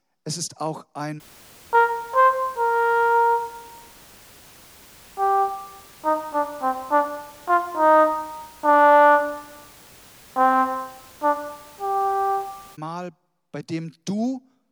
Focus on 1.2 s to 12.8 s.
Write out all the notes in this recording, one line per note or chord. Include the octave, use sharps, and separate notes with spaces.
A#4
C5
A#4
G4
D#4
D4
C4
D4
F4
D#4
D4
C4
D4
G4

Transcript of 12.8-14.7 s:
Mahl, bei dem du